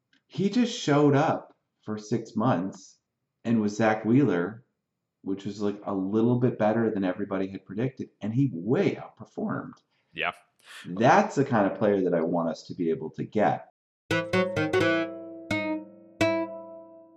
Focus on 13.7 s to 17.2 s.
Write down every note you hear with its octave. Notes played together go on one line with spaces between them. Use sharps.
E3
F#3
D#3
F#3
E3
D#4
E4